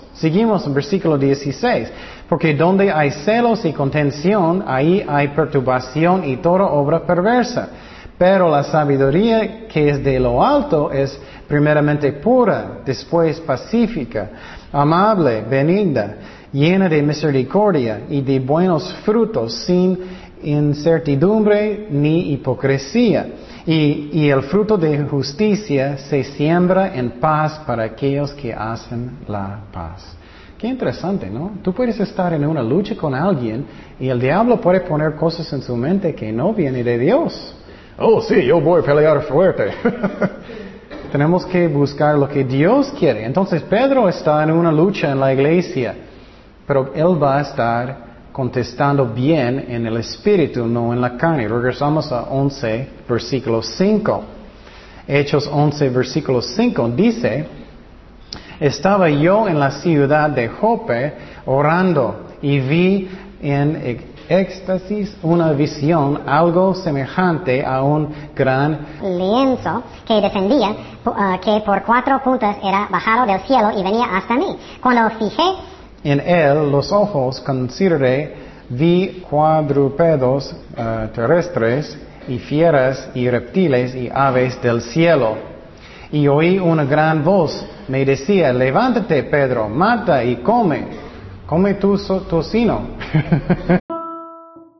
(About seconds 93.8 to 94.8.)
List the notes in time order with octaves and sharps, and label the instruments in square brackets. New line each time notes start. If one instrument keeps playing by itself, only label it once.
[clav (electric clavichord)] E4